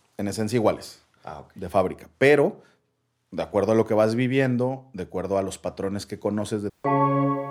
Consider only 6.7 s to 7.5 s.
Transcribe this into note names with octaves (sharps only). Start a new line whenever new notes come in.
C#3 G#4 C#5 F5 A5 C#6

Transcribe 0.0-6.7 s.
en esencia, iguales. Ah, ok. de fábrica. Pero, de acuerdo a lo que vas viviendo, de acuerdo a los patrones que conoces de